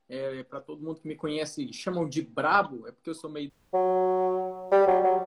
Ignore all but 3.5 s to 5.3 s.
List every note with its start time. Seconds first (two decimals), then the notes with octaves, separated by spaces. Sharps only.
3.74 F#3
4.71 G3
4.87 F#3
5.04 F#3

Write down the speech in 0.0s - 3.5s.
É, para todo mundo que me conhece, chamam de brabo, é porque eu sou meio